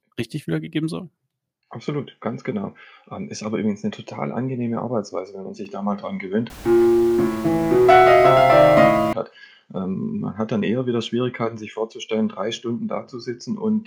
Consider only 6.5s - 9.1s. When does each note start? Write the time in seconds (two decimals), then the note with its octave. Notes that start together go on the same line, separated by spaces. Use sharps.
6.65 A#2
7.19 A2
7.44 E3
7.71 B2
7.89 E5 F#5
8.06 D#5 F5
8.24 C3 E5
8.37 F5
8.50 D#3 D5 E5
8.77 A2 D#5 F5